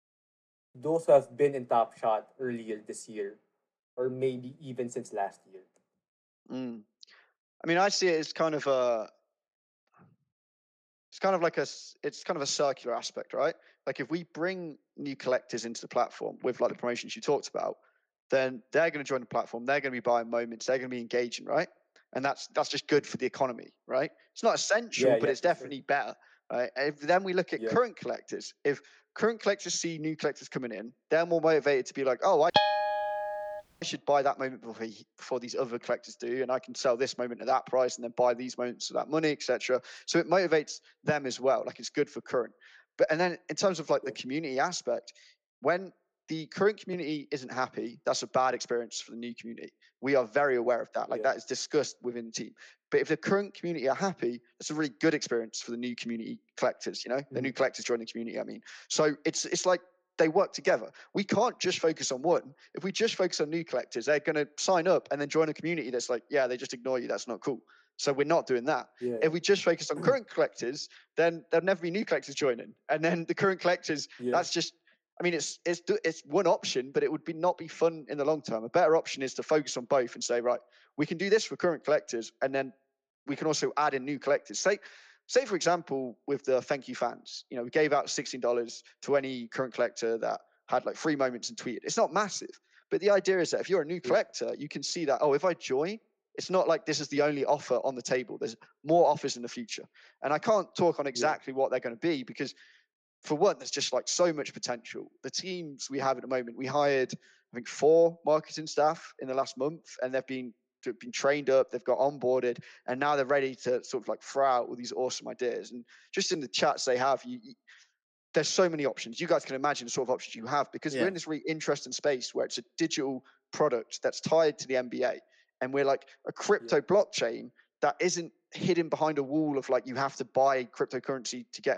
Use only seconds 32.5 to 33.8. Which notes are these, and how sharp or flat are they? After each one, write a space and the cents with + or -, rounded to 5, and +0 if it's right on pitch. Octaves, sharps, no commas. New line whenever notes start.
D#5 -25 G#5 +0